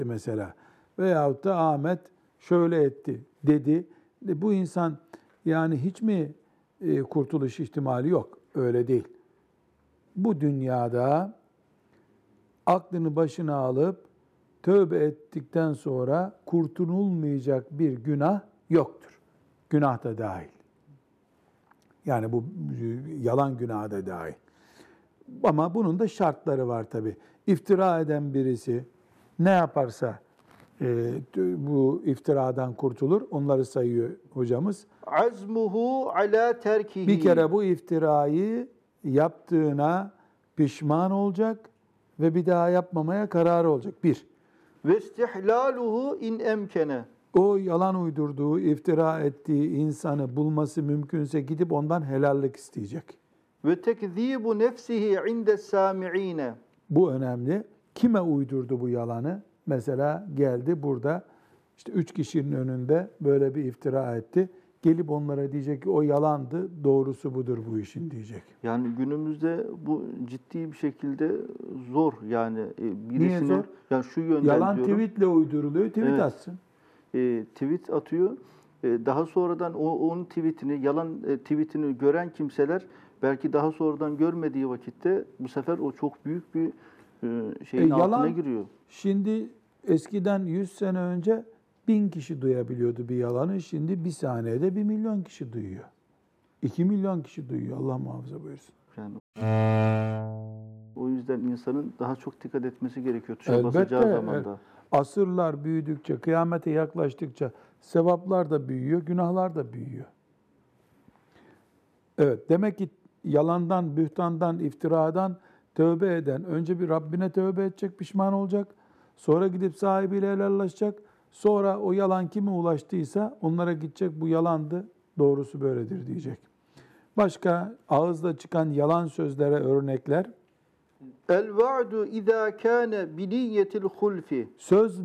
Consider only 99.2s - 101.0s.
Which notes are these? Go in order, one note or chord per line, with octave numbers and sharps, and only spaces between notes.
A2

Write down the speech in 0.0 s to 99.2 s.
mesela. Veyahut da Ahmet şöyle etti dedi. Bu insan yani hiç mi e, kurtuluş ihtimali yok? Öyle değil. bu dünyada aklını başına alıp tövbe ettikten sonra kurtululmayacak bir günah yoktur. Günah da dahil. Yani bu yalan günah da dahil. Ama bunun da şartları var tabi. İftira eden birisi ne yaparsa bu iftiradan kurtulur. Onları sayıyor hocamız. Azmuhu ala terkihi. Bir kere bu iftirayı yaptığına pişman olacak ve bir daha yapmamaya kararı olacak. Bir, ve istihlaluhu in emkene. o yalan uydurduğu, iftira ettiği insanı bulması mümkünse gidip ondan helallik isteyecek. Ve tekzibu nefsihi inde sami'ine. Bu önemli. Kime uydurdu bu yalanı? Mesela geldi burada işte üç kişinin önünde böyle bir iftira etti. Gelip onlara diyecek ki o yalandı, doğrusu budur bu işin diyecek. Yani günümüzde bu ciddi bir şekilde zor yani e, birisine Niye zor? yani şu yönden Yalan diyorum. tweetle uyduruluyor, tweet Evet. atsın. e, tweet atıyor. E, daha sonradan o onun tweetini, yalan e, tweetini gören kimseler belki daha sonradan görmediği vakitte bu sefer o çok büyük bir şeyin E, altına yalan- giriyor. Şimdi eskiden 100 sene önce bin kişi duyabiliyordu bir yalanı. Şimdi bir saniyede bir milyon kişi duyuyor. 2 milyon kişi duyuyor. Allah muhafaza buyursun. Yani